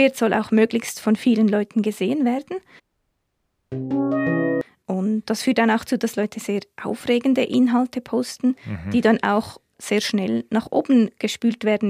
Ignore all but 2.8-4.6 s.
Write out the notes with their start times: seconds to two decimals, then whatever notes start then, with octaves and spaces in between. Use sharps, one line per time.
3.72 C3
3.91 C#4
4.11 D#5
4.26 E3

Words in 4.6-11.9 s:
Und das führt dann auch zu, dass Leute sehr aufregende Inhalte posten, mhm. die dann auch sehr schnell nach oben gespült werden